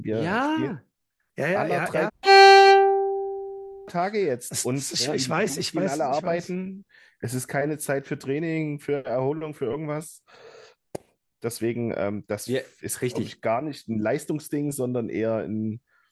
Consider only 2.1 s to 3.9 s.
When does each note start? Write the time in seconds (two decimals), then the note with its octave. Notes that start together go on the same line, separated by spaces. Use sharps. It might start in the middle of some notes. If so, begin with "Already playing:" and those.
2.25 G4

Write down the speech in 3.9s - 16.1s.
Tage jetzt. Und ich- ja, ich weiß, ich weiß, alle ich weiß. arbeiten. Es ist keine Zeit für Training, für Erholung, für irgendwas. Deswegen, ähm, das Ja, ist richtig. gar nicht ein Leistungsding, sondern eher ein,